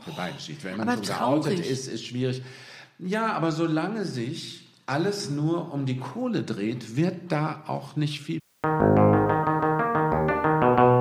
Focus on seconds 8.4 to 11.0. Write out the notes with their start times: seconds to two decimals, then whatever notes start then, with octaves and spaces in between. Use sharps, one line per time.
8.64 D#3
8.80 G#1
8.97 G#2
9.13 D#3
9.29 D#3
9.47 D#3
9.62 D#3
9.79 A#3
9.95 D#3
10.12 D#2
10.28 D4
10.44 D#3
10.62 B2
10.78 B2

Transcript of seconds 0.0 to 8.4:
Für beide Schicht. Wenn man Aber so geoutet ist, ist schwierig. Ja, aber solange sich alles nur um die Kohle dreht, wird da auch nicht viel